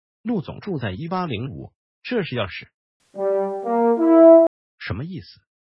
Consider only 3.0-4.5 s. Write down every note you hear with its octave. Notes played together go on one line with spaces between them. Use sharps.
G3
A#3
E4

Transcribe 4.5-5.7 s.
什么意思？